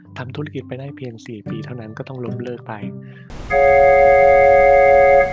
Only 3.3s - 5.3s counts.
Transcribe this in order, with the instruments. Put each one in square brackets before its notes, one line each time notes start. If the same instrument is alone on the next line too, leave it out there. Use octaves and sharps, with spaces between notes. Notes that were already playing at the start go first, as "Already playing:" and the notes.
[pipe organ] G#4 C#5 F5 F#5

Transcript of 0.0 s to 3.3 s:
ทำธุรกิจไปได้เพียง 4 ปีเท่านั้นก็ต้องล้มเลิกไป